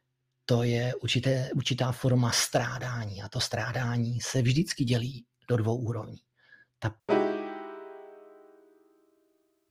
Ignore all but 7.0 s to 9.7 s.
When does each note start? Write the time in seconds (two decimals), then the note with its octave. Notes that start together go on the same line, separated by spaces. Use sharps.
7.09 G#3 D#4 E4 F#4 G4